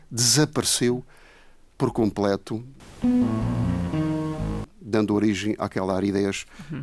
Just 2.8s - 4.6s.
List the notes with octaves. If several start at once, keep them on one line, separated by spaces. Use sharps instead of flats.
B3
A2
A#1
F2
D#3
G#1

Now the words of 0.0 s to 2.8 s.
desapareceu por completo,